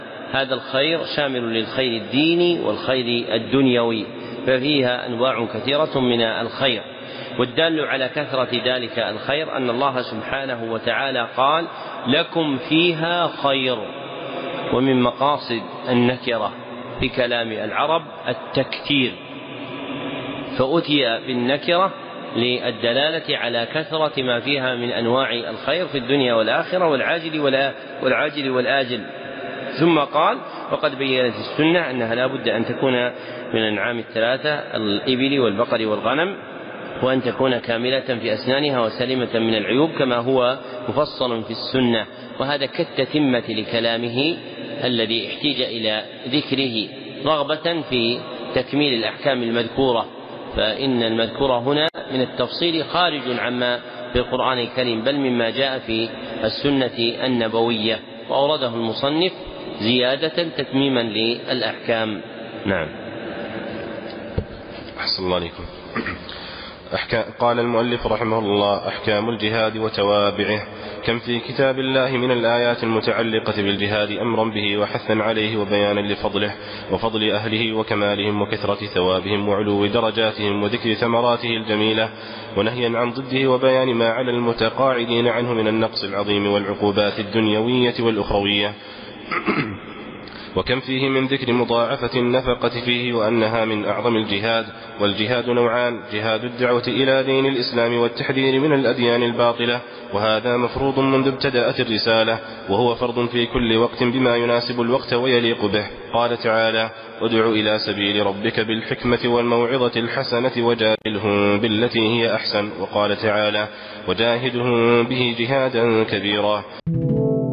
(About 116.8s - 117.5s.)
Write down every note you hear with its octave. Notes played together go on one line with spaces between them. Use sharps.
E3
C3
D3
A3
C3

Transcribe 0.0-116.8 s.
هذا الخير شامل للخير الديني والخير الدنيوي ففيها أنواع كثيرة من الخير والدال على كثرة ذلك الخير أن الله سبحانه وتعالى قال لكم فيها خير ومن مقاصد النكرة في كلام العرب التكثير فأتي بالنكرة للدلالة على كثرة ما فيها من أنواع الخير في الدنيا والآخرة والعاجل والعاجل والآجل. ثم قال وقد بينت السنة أنها لا بد أن تكون من الأنعام الثلاثة الإبل والبقر والغنم وأن تكون كاملة في أسنانها وسليمة من العيوب كما هو مفصل في السنة. وهذا كالتتمة لكلامه الذي احتيج إلى ذكره رغبة في تكميل الأحكام المذكورة. فإن المذكور هنا من التفصيل خارج عما في القرآن الكريم بل مما جاء في السنة النبوية. وأورده المصنف زيادة تتميما للأحكام. نعم. أحسن الله عليكم. أحكام قال المؤلف رحمه الله أحكام الجهاد وتوابعه. كم في كتاب الله من الآيات المتعلقة بالجهاد أمرا به وحثا عليه وبيانا لفضله وفضل أهله وكمالهم وكثرة ثوابهم وعلو درجاتهم وذكر ثمراته الجميلة ونهيا عن ضده وبيان ما على المتقاعدين عنه من النقص العظيم والعقوبات الدنيوية والأخروية. وكم فيه من ذكر مضاعفة النفقة فيه وأنها من أعظم الجهاد والجهاد نوعان جهاد الدعوة إلى دين الإسلام والتحذير من الأديان الباطلة وهذا مفروض منذ ابتدأت الرسالة وهو فرض في كل وقت بما يناسب الوقت ويليق به. قال تعالى ادع إلى سبيل ربك بالحكمة والموعظة الحسنة وجادلهم بالتي هي أحسن وقال تعالى وجاهدهم به جهادا كبيرا